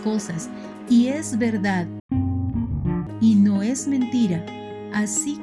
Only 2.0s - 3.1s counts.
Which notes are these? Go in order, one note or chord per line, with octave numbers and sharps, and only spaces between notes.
F#2 A#2 C4
D1 G1 A#3
F#1 D2
D3 F3